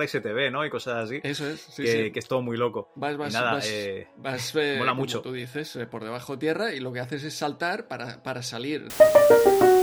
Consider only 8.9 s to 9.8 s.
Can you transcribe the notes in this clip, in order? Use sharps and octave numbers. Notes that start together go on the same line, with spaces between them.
D#5
D5
A#4
G4
F#4